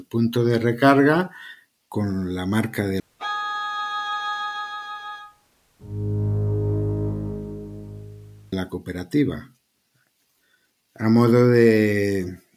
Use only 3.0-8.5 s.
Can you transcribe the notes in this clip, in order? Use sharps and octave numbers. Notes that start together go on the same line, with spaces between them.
G#5 D#6
G#1 G#2